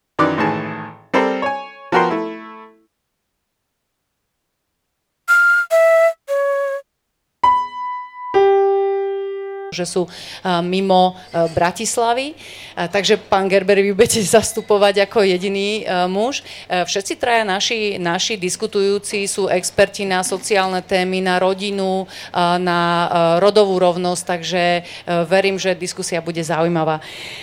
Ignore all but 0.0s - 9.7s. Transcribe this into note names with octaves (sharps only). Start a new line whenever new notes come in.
F#2 D#3 E3 D5 D6 F#6
G#1 A2 D#3 E3 G#4 A5
G3 C4 A4 A#4 C5
C#5 G#5
F3 B3 F#4 A#4 G5 C6
A3 E4
F6
E5
C#5
B5
G4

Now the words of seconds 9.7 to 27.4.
že sú eh, mimo Bratislavy. Takže pán Gerber, vy budete zastupovať ako jediný muž. Všetci traja naši, naši diskutujúci sú experti na sociálne témy, na rodinu, na rodovú rovnosť, takže verím, že diskusia bude zaujímavá.